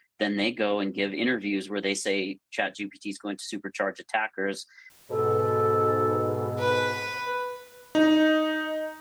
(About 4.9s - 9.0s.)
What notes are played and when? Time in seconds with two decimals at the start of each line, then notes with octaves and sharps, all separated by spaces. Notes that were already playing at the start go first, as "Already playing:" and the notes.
5.10 G#2 B2 A4
6.58 B4
7.95 D#4